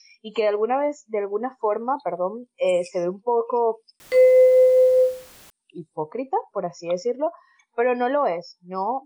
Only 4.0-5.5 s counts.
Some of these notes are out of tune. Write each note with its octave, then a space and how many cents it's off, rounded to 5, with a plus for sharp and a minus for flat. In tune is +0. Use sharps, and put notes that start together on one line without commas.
C5 -40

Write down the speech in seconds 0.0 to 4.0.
Y que de alguna vez, de alguna forma, perdón, eh, se ve un poco